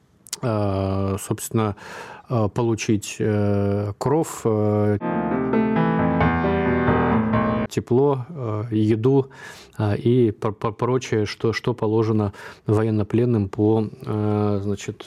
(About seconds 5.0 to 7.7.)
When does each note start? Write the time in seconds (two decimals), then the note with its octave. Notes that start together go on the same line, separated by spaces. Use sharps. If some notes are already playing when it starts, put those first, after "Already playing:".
Already playing: C3 F3 A#3 D#4
5.09 D2
5.31 C3
5.53 A3
5.76 E3
5.99 F2
6.21 E2
6.44 G3
6.66 B2
6.87 E1
7.11 A2
7.33 B1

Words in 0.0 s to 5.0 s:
собственно, получить э, кров, э,